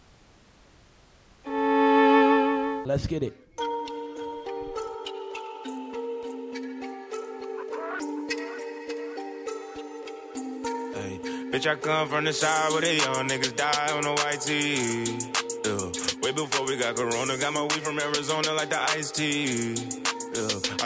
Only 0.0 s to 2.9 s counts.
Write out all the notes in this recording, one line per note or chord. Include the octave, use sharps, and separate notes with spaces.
C#4 A4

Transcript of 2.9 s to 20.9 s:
Let's get it. Bitch, I come from the side where the young niggas die on the white tee. Yeah. Way before we got Corona, got my weed from Arizona like the iced tea. Yeah.